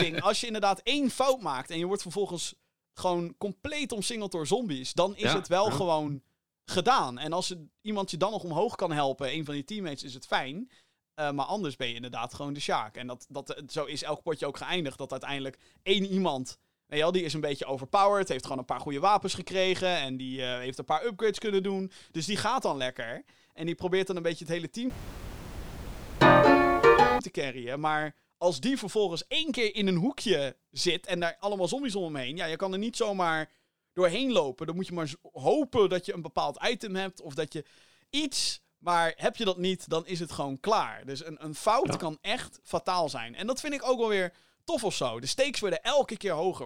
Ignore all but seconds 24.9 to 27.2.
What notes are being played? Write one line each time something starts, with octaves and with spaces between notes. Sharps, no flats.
C3 F3 G3 A3 D#4 F4
C#4 F4 A4
F4 G4 A#4
B3 G#5